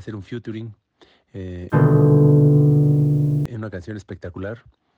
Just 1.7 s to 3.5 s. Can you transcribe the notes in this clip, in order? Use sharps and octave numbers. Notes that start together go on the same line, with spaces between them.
D#1 B2 D3 G6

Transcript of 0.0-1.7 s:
a hacer un featuring eh,